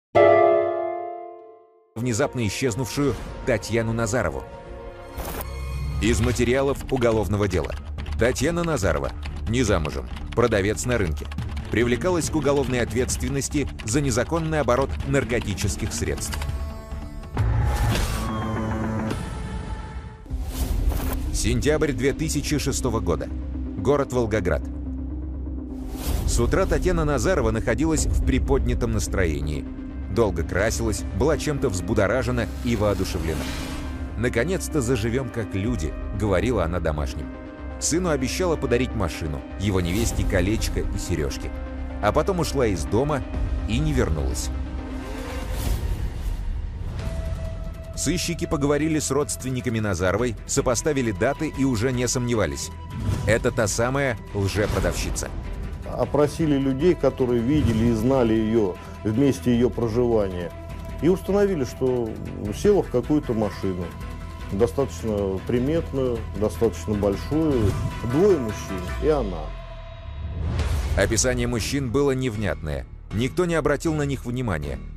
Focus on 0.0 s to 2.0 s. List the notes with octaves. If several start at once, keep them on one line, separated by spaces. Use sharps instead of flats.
F4 G#4 A4 D5 E5 F5